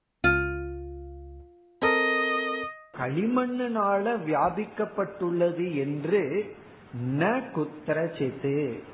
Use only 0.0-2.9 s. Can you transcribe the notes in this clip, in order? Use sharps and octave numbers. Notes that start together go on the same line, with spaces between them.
C#2 F4
C4 A4 A#4 D#5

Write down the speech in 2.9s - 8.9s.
களிமண்ணினால வியாபிக்கப்பட்டுள்ளது என்று ந குத்திரச்சித்து